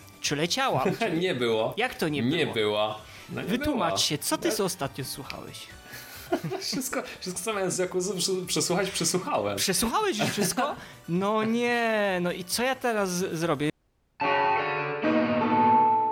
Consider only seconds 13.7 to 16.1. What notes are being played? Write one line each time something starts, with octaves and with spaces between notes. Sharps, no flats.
C#3 F#4 G5 A5
A4 D5
A#3 B3 D#4 F#4
A4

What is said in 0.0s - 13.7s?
Czy leciała? nie było. Jak to nie było? Nie była. No Wytłumacz była. się, co ty tak? ostatnio słuchałeś? wszystko, wszystko co miałem z Jakuzą przesłuchać, przesłuchałem. Przesłuchałeś już wszystko? No nie, no i co ja teraz zrobię?